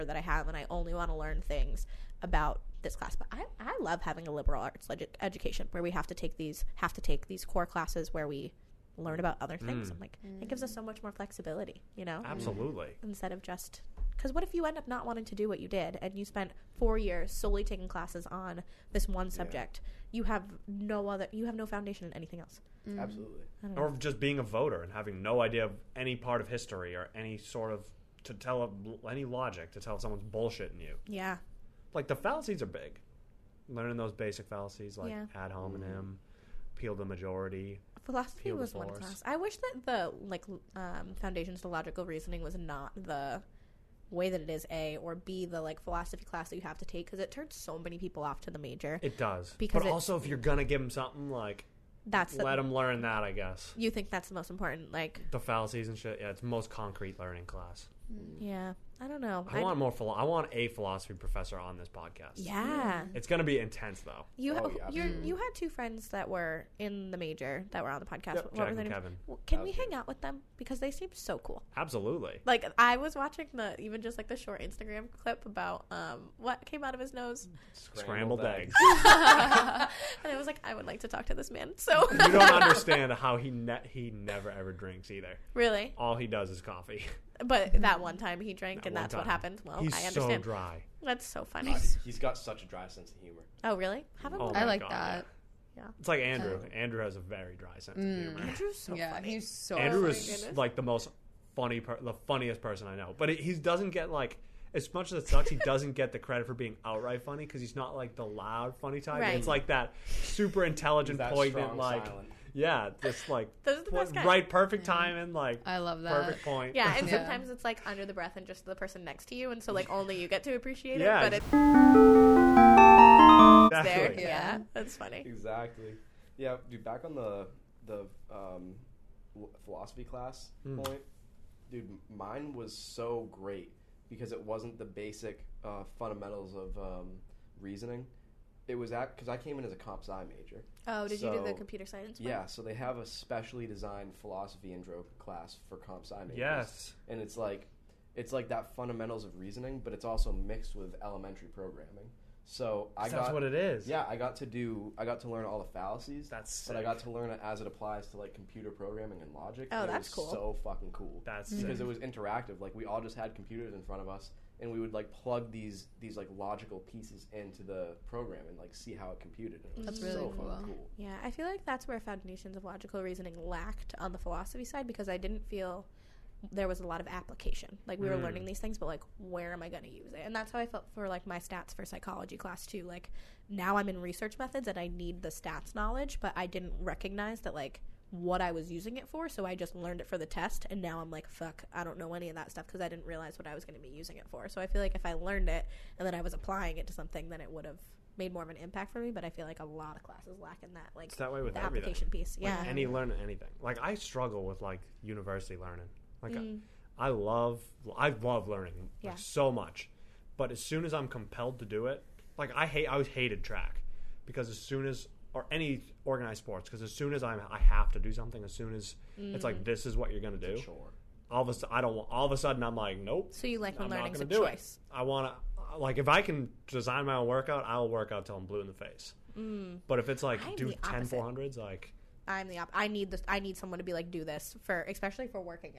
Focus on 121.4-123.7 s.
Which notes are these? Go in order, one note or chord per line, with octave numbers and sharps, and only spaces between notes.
D4
C4
A4
C4
F4
A#3 G5
G4 A5
A#3 A#5
D#4 C6
D#6
A3 D6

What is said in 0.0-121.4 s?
that I have, and I only want to learn things about this class. But I, I love having a liberal arts edu- education where we have to take these have to take these core classes where we learn about other things. Mm. I'm like, it gives us mm. so much more flexibility, you know, Absolutely. Mm. instead of just because what if you end up not wanting to do what you did and you spent four years solely taking classes on this one subject? You have no other, you have no foundation in anything else. Absolutely. or just being a voter and having no idea of any part of history or any sort of to tell a, any logic to tell if someone's bullshitting you. Yeah, Like the fallacies are big. Learning those basic fallacies like Yeah. ad hominem, peel the majority. Philosophy Feel was one force. class. I wish that the like um, foundations to logical reasoning was not the way that it is A or B the like philosophy class that you have to take because it turns so many people off to the major. It does. Because but it- also, if you're gonna give them something, like That's the, let them learn that. I guess you think that's the most important. Like, the fallacies and shit. Yeah, it's most concrete learning class. yeah, I don't know. I want more. Philo- I want a philosophy professor on this podcast. Yeah, It's gonna be intense though. you Oh, yeah, you you had two friends that were in the major that were on the podcast. Yep, What Jack were their and names? Kevin. Well, Can we hang good. out with them because they seem so cool? Absolutely. Like I was watching the even just like the short Instagram clip about um what came out of his nose, Scrambled eggs. and I was like, I would like to talk to this man. So you don't understand how he ne- he never ever drinks either. really, All he does is coffee. But that one time he drank, and One that's what time. happened. Well, He's I so understand. dry. That's so funny. He's got such a dry sense of humor. Oh really? Have a Oh. I my like God, that. Yeah. It's like Andrew. Andrew has a very dry sense of humor. Mm. Andrew's so yeah, funny. he's so Andrew my is goodness. like the most funny, per- the funniest person I know. But he he doesn't get like as much as it sucks. He doesn't get the credit for being outright funny because he's not like the loud funny type. Right. It's like that super intelligent, He's that poignant, strong like silent. Yeah, just like Those are the best guys. right, perfect timing, like I love that. perfect point. Yeah, and Yeah. sometimes it's like under the breath and just the person next to you, and so like only you get to appreciate it, Yeah, but it's